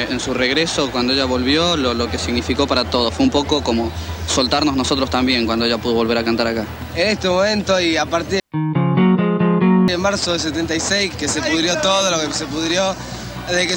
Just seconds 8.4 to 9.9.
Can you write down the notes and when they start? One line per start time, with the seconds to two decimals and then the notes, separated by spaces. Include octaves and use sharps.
8.54 D#3
8.75 C#3 F3
8.97 F#3 A#3
9.18 F3 G#3
9.40 F3 G#3
9.61 F#3 A#3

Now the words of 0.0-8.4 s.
en su regreso, cuando ella volvió, lo, lo que significó para todos. Fue un poco como soltarnos nosotros también cuando ella pudo volver a cantar acá. En este momento y a partir